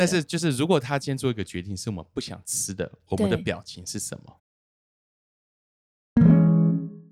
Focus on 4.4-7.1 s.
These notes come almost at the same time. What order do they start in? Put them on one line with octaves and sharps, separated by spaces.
A#3 E3 G#3 C#4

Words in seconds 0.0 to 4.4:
但是就是如果他今天做一个决定是我们不想吃的，我们的表情是什么？